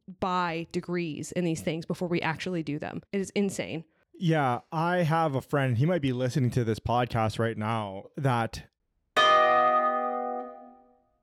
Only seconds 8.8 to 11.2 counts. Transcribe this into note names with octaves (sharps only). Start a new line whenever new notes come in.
B3 F4 G4 D#5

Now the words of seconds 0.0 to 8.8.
buy degrees in these things before we actually do them. It is insane. Yeah, I have a friend, he might be listening to this podcast right now, that